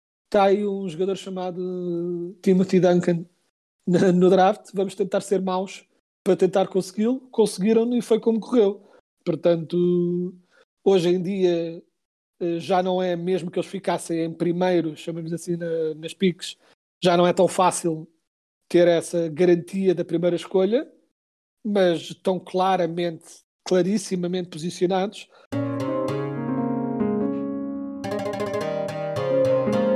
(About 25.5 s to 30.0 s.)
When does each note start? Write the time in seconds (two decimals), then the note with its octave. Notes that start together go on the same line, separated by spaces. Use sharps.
25.52 A#2 C#4
25.80 C3
25.88 D#4
25.94 C#4
26.08 C#3
26.36 A#3
26.48 C4
26.58 A#3
27.00 G#3
27.21 C#4
28.04 G3
28.11 G#3
28.19 G3
28.25 G#3
28.33 G3
28.40 G#3
28.46 G3
28.53 G#3
28.61 D#3 G3
28.88 D#3 G3
29.16 C#3 F3
29.31 C#4
29.45 C3 D#3
29.67 G#3
29.72 C#3 F3 A#3